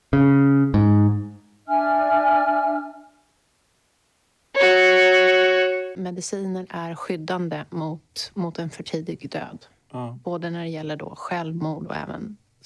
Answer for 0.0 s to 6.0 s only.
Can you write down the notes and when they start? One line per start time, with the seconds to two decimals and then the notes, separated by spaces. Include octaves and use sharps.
0.13 C#3
0.74 G#2
1.67 D4 E5 G#5 F6
4.55 F#4 C#5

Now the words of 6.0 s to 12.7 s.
mediciner är skyddande mot, mot en för tidig död. Ja, Både när det gäller då självmord och även